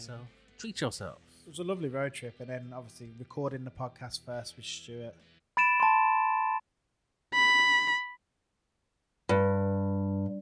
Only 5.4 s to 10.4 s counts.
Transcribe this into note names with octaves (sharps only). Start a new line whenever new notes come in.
B5 A6 D7 E7
A5 C6
B5
G2